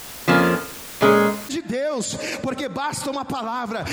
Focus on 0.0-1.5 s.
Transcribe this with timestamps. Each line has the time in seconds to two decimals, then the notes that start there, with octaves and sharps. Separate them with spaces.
0.28 F2 F3 A#3 C#4
1.01 A#2 G#3 C#4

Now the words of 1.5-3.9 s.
de Deus, porque basta uma palavra,